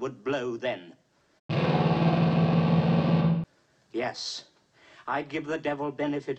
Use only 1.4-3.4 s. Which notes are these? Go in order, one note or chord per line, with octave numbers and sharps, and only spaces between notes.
D2 E3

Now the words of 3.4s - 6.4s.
Yes, I'd give the devil benefit